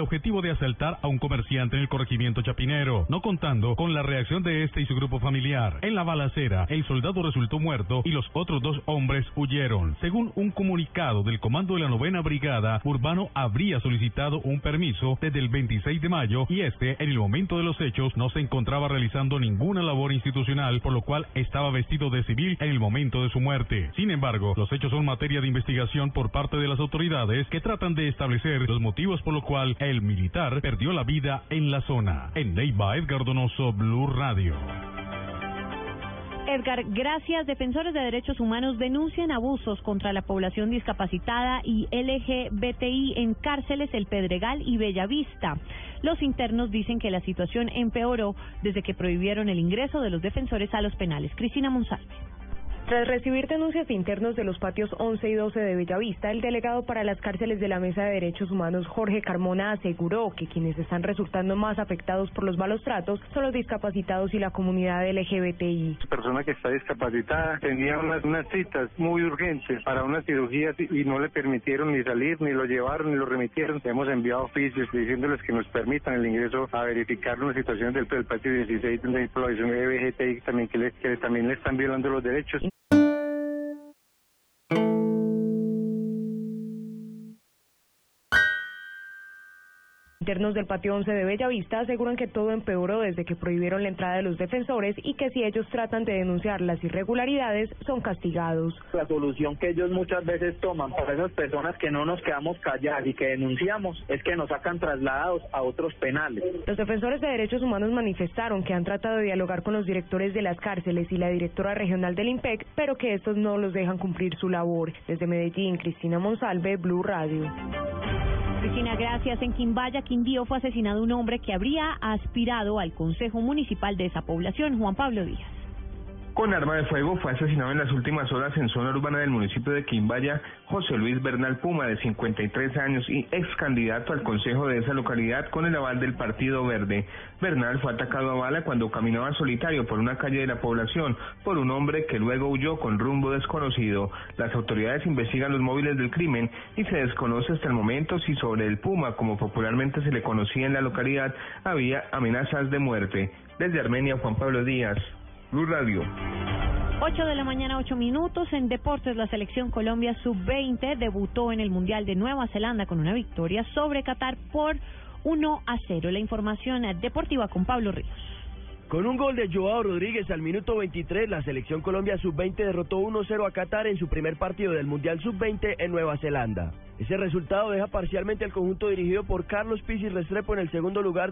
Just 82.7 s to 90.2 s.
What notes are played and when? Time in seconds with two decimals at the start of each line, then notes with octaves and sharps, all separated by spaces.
82.92 D4
84.71 E3 A3
88.32 F#6 G6 A#6